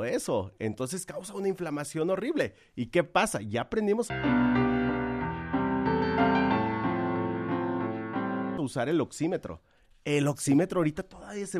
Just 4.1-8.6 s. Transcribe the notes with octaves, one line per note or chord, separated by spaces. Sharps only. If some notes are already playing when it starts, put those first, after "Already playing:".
Already playing: C2 F5
B2 B3 D4
C2 G4
B2 B3 D4
E2
C3 G3 C4
E2 A4
A4
C3 G3 C4 F5
G5
A2 A5
F3 C4
A2
F3 C4
A2
G3 C4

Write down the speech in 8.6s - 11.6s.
a usar el oxímetro. El oxímetro ahorita todavía se